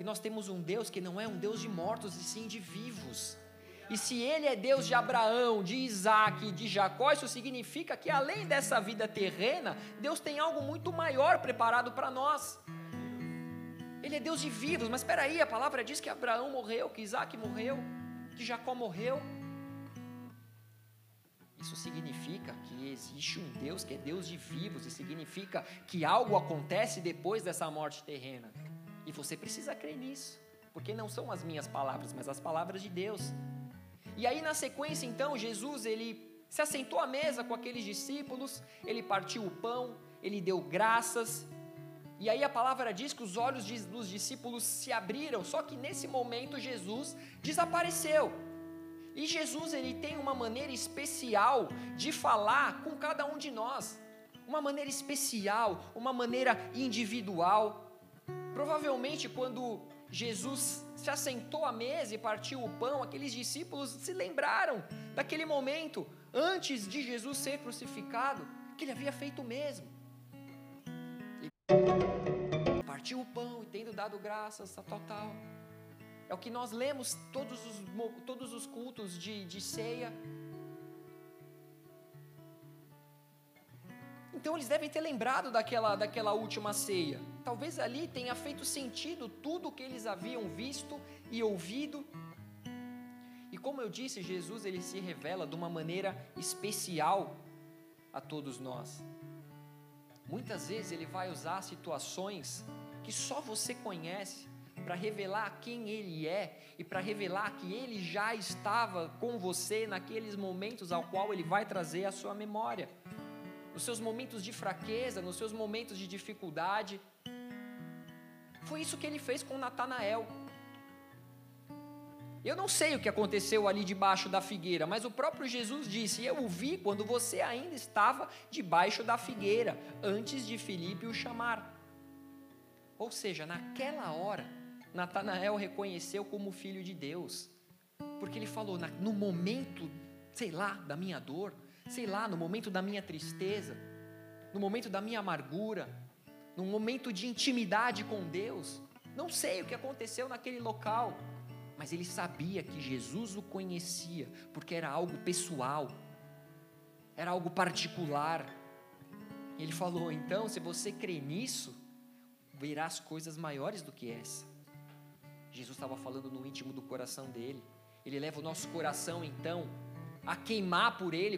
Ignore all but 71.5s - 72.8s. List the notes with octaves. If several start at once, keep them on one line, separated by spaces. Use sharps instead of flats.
D2 D3 F#3 G3 D4
F#2 F#4 C#5
G2 B4 F5
D2
D#3 D6
F3 A3 C4 C#4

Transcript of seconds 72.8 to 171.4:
partiu o pão e tendo dado graças, tal, tal, tal. É o que nós lemos todos os, todos os cultos de, de ceia. Então eles devem ter lembrado daquela, daquela última ceia. Talvez ali tenha feito sentido tudo o que eles haviam visto e ouvido. E como eu disse, Jesus ele se revela de uma maneira especial a todos nós. Muitas vezes ele vai usar situações que só você conhece para revelar quem ele é e para revelar que ele já estava com você naqueles momentos ao qual ele vai trazer a sua memória nos seus momentos de fraqueza, nos seus momentos de dificuldade. Foi isso que ele fez com Natanael. Eu não sei o que aconteceu ali debaixo da figueira, mas o próprio Jesus disse: Eu o vi quando você ainda estava debaixo da figueira, antes de Filipe o chamar. Ou seja, naquela hora, Natanael reconheceu como filho de Deus. Porque ele falou: no momento, sei lá, da minha dor, sei lá, no momento da minha tristeza, no momento da minha amargura, no momento de intimidade com Deus, não sei o que aconteceu naquele local, mas ele sabia que Jesus o conhecia, porque era algo pessoal, era algo particular. Ele falou: então, se você crê nisso, verás coisas maiores do que essa. Jesus estava falando no íntimo do coração dele. Ele leva o nosso coração, então, a queimar por Ele